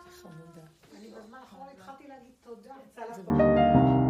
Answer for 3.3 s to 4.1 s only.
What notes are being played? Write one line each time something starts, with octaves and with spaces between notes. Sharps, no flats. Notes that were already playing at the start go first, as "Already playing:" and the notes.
Already playing: D#2 D3 G3
D#5
F5
C2 C3 D#3